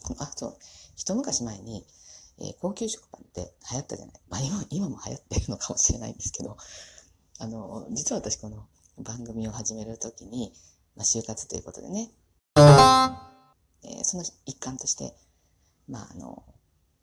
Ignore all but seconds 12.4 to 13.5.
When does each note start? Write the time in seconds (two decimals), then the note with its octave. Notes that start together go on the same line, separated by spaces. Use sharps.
12.57 D3
12.67 C#3
12.78 C4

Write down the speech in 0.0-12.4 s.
あ、そう、一昔前に、えー、高級食パンって流行ったじゃない。まあ今、今も流行ってるのかもしれないんですけど、あの、実は私この番組を始めるときに、まあ就活ということでね、